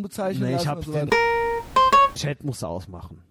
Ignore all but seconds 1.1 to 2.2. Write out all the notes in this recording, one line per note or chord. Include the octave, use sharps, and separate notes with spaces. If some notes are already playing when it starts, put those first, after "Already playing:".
A#4
C5
C#5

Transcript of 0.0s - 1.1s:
bezeichnet Nee, ich habe so den?